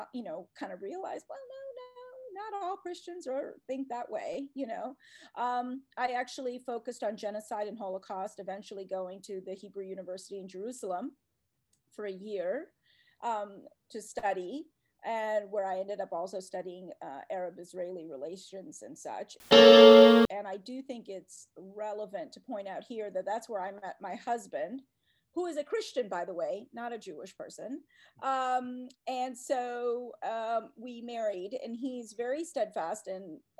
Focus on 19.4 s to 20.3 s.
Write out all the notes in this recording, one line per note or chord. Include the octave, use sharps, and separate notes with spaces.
A#3 A4 C#5